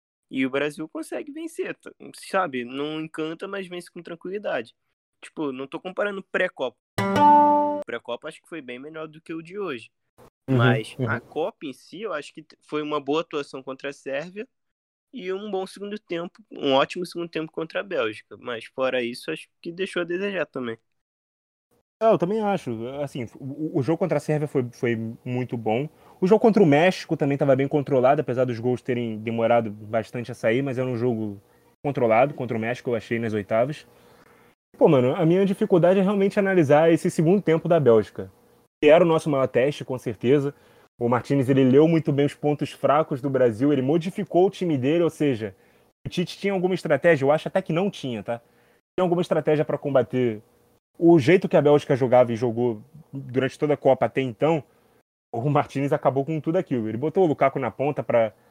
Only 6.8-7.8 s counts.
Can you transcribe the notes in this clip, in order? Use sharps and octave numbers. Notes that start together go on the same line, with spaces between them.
G3
D4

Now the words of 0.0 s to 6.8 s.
E o Brasil consegue vencer, sabe? Não encanta, mas vence com tranquilidade. Tipo, não tô comparando pré-copa.